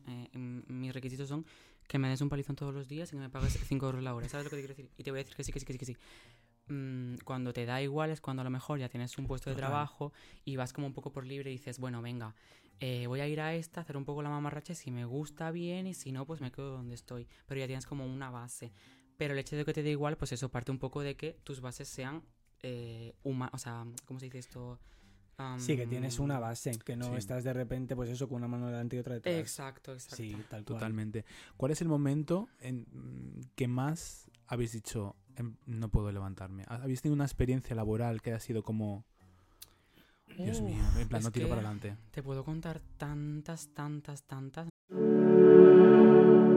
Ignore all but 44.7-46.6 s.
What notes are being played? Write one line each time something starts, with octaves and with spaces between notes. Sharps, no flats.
D3 F#3 A3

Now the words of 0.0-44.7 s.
eh, mm, mis requisitos son que me des un palizón todos los días y que me pagues 5 euros la hora. ¿Sabes lo que te quiero decir? Y te voy a decir que sí, que sí, que sí, que sí. Mm, cuando te da igual es cuando a lo mejor ya tienes un puesto de Total. trabajo y vas como un poco por libre y dices, bueno, venga, eh, voy a ir a esta, hacer un poco la mamarracha, si me gusta bien y si no, pues me quedo donde estoy. Pero ya tienes como una base. Pero el hecho de que te dé igual, pues eso parte un poco de que tus bases sean eh, humanas, o sea, ¿cómo se dice esto? Sí, que tienes una base, que no Sí. estás de repente, pues eso, con una mano delante y otra detrás. Exacto, exacto. Sí, tal cual. Totalmente. ¿Cuál es el momento en mm, que más habéis dicho em, no puedo levantarme? ¿Habéis tenido una experiencia laboral que ha sido como Dios Uf, mío, en plan es no tiro para adelante? Te puedo contar tantas, tantas, tantas.